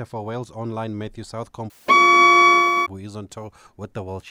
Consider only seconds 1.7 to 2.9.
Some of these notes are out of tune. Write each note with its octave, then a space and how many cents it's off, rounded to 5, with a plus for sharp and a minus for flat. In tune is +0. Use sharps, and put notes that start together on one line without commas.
F4 +0 C#6 +40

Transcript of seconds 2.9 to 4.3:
who is on tour with the Welsh